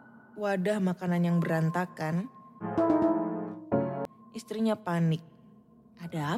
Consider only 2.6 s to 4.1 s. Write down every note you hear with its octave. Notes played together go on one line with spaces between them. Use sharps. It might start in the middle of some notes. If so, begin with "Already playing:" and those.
Already playing: A2 F3 G#3
E4
D#4
E4
C#3 F#3 A3 C#4 F4